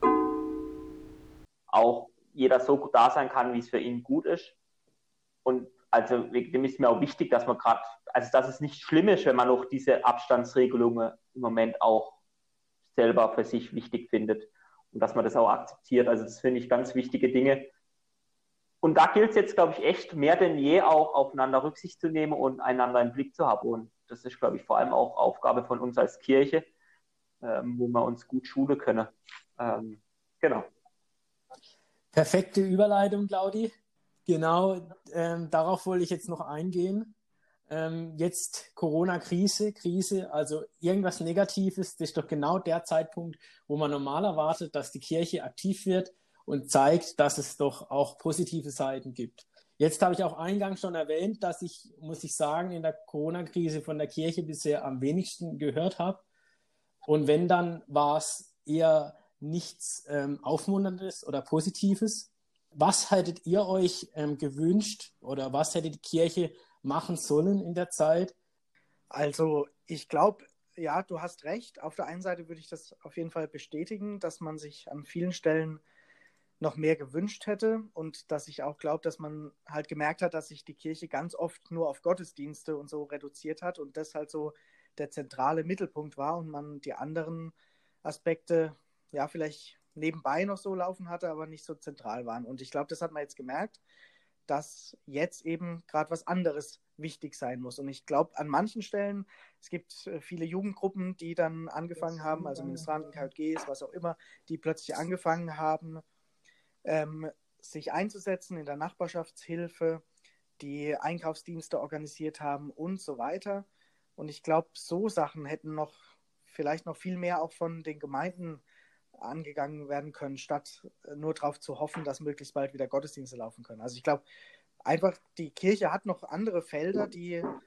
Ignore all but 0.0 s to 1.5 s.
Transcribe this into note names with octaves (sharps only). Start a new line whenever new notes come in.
C#4 D#4 F#4 A4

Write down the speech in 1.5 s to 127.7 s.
auch jeder so gut da sein kann, wie es für ihn gut ist. Und also dem ist mir auch wichtig, dass man gerade, also dass es nicht schlimm ist, wenn man noch diese Abstandsregelungen im Moment auch selber für sich wichtig findet und dass man das auch akzeptiert. Also das finde ich ganz wichtige Dinge. Und da gilt es jetzt, glaube ich, echt mehr denn je auch aufeinander Rücksicht zu nehmen und einander im Blick zu haben. Und das ist, glaube ich, vor allem auch Aufgabe von uns als Kirche, ähm, wo wir uns gut schulen können. Ähm, genau. Perfekte Überleitung, Claudi. Genau, ähm, darauf wollte ich jetzt noch eingehen. Ähm, jetzt Corona-Krise, Krise, also irgendwas Negatives, das ist doch genau der Zeitpunkt, wo man normal erwartet, dass die Kirche aktiv wird und zeigt, dass es doch auch positive Seiten gibt. Jetzt habe ich auch eingangs schon erwähnt, dass ich, muss ich sagen, in der Corona-Krise von der Kirche bisher am wenigsten gehört habe. Und wenn, dann war es eher nichts ähm, Aufmunterndes oder Positives. Was hättet ihr euch ähm, gewünscht oder was hätte die Kirche machen sollen in der Zeit? Also ich glaube, ja, du hast recht. Auf der einen Seite würde ich das auf jeden Fall bestätigen, dass man sich an vielen Stellen noch mehr gewünscht hätte und dass ich auch glaube, dass man halt gemerkt hat, dass sich die Kirche ganz oft nur auf Gottesdienste und so reduziert hat und das halt so der zentrale Mittelpunkt war und man die anderen Aspekte ja vielleicht nebenbei noch so laufen hatte, aber nicht so zentral waren. Und ich glaube, das hat man jetzt gemerkt, dass jetzt eben gerade was anderes wichtig sein muss. Und ich glaube, an manchen Stellen, es gibt äh, viele Jugendgruppen, die dann angefangen haben, also Ministranten, KJGs, was auch immer, die plötzlich angefangen haben, ähm, sich einzusetzen in der Nachbarschaftshilfe, die Einkaufsdienste organisiert haben und so weiter. Und ich glaube, so Sachen hätten noch vielleicht noch viel mehr auch von den Gemeinden angegangen werden können, statt äh, nur darauf zu hoffen, dass möglichst bald wieder Gottesdienste laufen können. Also ich glaube, einfach die Kirche hat noch andere Felder, die